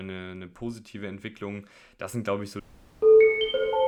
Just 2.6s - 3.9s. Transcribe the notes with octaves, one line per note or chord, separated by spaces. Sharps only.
A4
C#7
G7
C5
A5